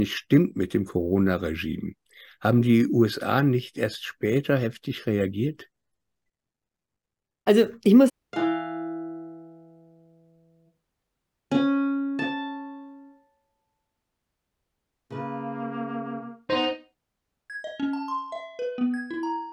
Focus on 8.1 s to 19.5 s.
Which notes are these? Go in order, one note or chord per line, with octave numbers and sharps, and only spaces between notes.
E3 F5
C#4
A5
C#3 A#3 B4
B3 D#4 C5
G#6
D#5
C#4
A5
C6
E5
B4
B3
G#6
E4
A#5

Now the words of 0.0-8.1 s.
nicht stimmt mit dem Corona-Regime? Haben die USA nicht erst später heftig reagiert? Also ich muss